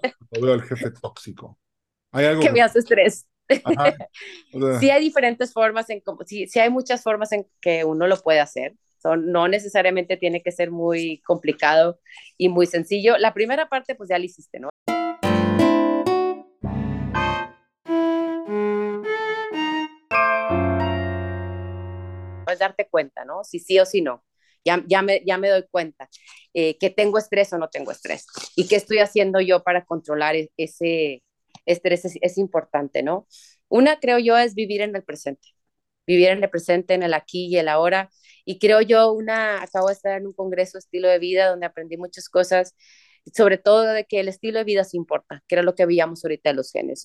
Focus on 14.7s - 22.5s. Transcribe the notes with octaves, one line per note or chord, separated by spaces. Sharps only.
E4 F5
G2 F3 A3
C4 D4 E4
F#4
C2 G2 C#3 A3 B3
F4 C5 C#5 D#5 A5 G6
E4
G#3
A4
D#4 A#5
A3 C5 D6 D#7 E7
F#2 F4
A#5